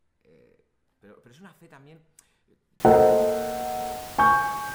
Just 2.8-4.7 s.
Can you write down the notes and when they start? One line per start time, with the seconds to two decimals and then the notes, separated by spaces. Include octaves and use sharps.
2.85 A#3 A4 C5 D#5 F#5
4.18 G#5 C#6 G6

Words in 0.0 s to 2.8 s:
eh, pero, pero es una fe también, eh,